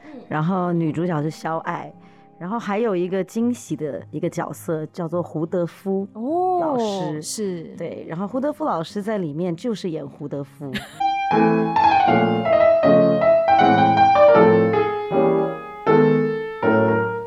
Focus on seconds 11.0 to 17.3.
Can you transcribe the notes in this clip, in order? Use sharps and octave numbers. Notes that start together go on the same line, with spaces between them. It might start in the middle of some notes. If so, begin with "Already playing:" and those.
Already playing: G5
E3 A3 C4 G#5
A5
G#5
G5
F#5
A#2 F3 A3 C#4 F5
E5
D#5
E5
C#3 F3 A3 C#4 D#5
E5
G5
A2 E3 G#3 C4 F#5
G5
G5
D5
A#4
A2 F3 A3 C4 A4
G#4
E3 G3 A#3 C#4
D#3 G#3 B3 A4
A2 F#3 A3 C#4 A#4
A#4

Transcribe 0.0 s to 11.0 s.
然后女主角是肖爱，然后还有一个惊喜的一个角色叫做胡德夫老师，oh, 是。对，然后胡德夫老师在里面就是演胡德夫，